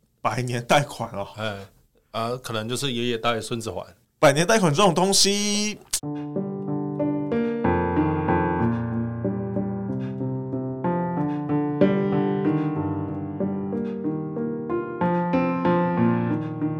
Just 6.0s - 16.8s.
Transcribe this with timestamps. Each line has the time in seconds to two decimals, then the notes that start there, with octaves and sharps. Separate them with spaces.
6.03 D3
6.36 G3
6.68 D3
6.99 D4
7.32 A#3
7.64 F2
7.96 D#3
8.28 F2
8.60 A#2
8.92 A#2
9.24 G3
9.56 G3
9.89 C3
10.20 C3
10.53 C3
10.84 F3
11.17 D3
11.49 D3
11.81 G3
12.12 D3
12.45 D#3
12.76 G2
13.09 G2
13.40 G3
13.72 A#3
14.04 D#3
14.36 A#3
14.70 F4
15.01 F3
15.33 C4
15.65 F3
15.97 A#2
16.30 D#3
16.61 D#3